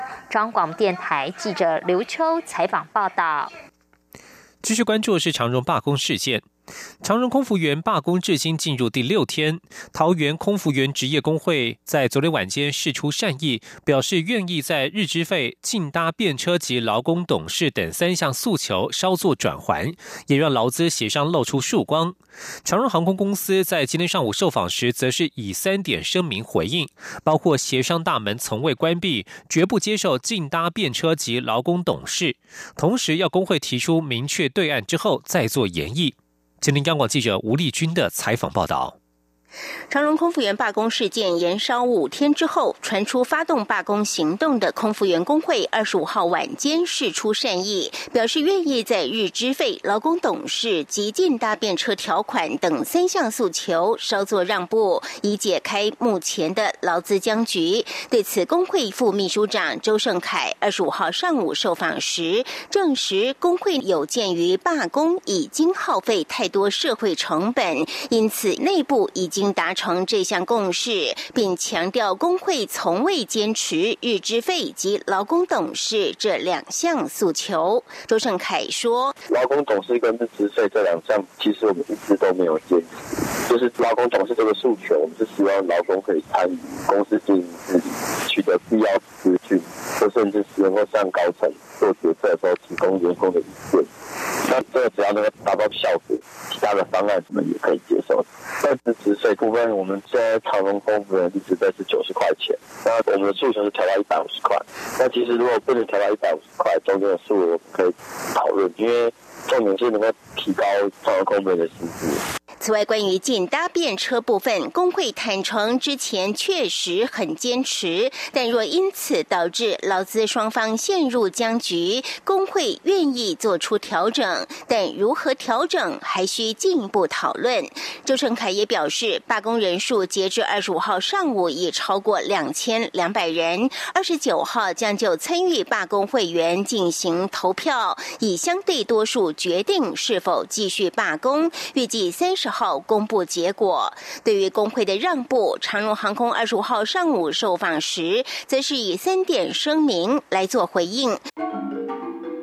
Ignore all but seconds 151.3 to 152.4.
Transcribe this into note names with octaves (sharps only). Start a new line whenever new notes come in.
D#4 E4 A4 E5 F#5 C#6
G3 G#3 C#4 A4
G#4 A#4
C4 G5 A#5 D6
E4 F4
D#4 F4 B4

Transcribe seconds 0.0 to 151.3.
中广电台记者刘秋采访报道。继续关注是长荣罢工事件。长荣空服员罢工至今进入第六天，桃园空服员职业工会在昨天晚间释出善意，表示愿意在日资费、进搭便车及劳工董事等三项诉求稍作转还，也让劳资协商露出曙光。长荣航空公司在今天上午受访时，则是以三点声明回应，包括协商大门从未关闭，绝不接受进搭便车及劳工董事，同时要工会提出明确对案之后再做研议。吉林，央广记者吴丽君的采访报道。长荣空服员罢工事件延烧五天之后，传出发动罢工行动的空服员工会，二十五号晚间释出善意，表示愿意在日资费、劳工董事及进搭便车条款等三项诉求稍作让步，以解开目前的劳资僵局。对此，工会副秘书长周胜凯二十五号上午受访时证实，工会有鉴于罢工已经耗费太多社会成本，因此内部已经。经达成这项共识，并强调工会从未坚持日资费及劳工董事这两项诉求。周胜凯说：“劳工董事跟日资费这两项，其实我们一直都没有坚持。就是劳工董事这个诉求，我们是希望劳工可以参与公司经营治理，取得必要资讯，或甚至是能够向高层做决策的时候提供员工的意见。那这个只要能够达到效果，其他的方案我们也可以接受。但是资部分，我们在长荣空服员一直都是九十块钱，那我们的诉求是调到一百五十块。那其实如果不能调到一百五十块，中间的数额可以讨论，因为重点是能够提高长荣空服员的薪资。此外，关于进搭便车部分，工会坦诚之前确实很坚持，但若因此导致劳资双方陷入僵局，工会愿意做出调整，但如何调整还需进一步讨论。周成凯也表示，罢工人数截至二十五号上午已超过两千两百人，二十九号将就参与罢工会员进行投票，以相对多数决定是否继续罢工。预计三十。号公布结果。对于工会的让步，长荣航空二十五号上午受访时，则是以三点声明来做回应。